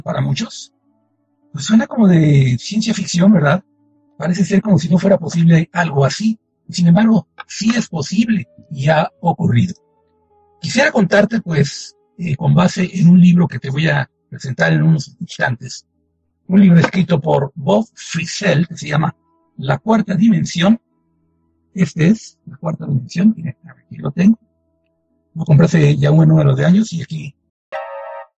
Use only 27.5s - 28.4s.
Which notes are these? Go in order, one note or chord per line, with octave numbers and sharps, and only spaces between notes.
C#5 D#5 E5 G5 A5 A#5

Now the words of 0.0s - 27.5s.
para muchos. Pues suena como de ciencia ficción, ¿verdad? Parece ser como si no fuera posible algo así. Sin embargo, sí es posible y ha ocurrido. Quisiera contarte, pues, eh, con base en un libro que te voy a presentar en unos instantes, un libro escrito por Bob Frisell que se llama la cuarta dimensión. Este es la cuarta dimensión. aquí lo tengo. Lo compré hace ya un número de años y aquí